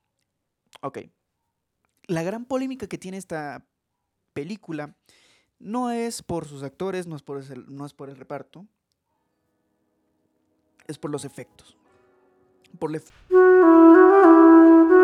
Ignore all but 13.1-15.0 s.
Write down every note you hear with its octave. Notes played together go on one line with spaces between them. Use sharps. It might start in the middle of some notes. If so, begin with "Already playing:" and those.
F#4
E4
F#4
G4
E4
F#4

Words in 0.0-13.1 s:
ok. La gran polémica que tiene esta película no es por sus actores, no es por el, no es por el reparto, es por los efectos. Por,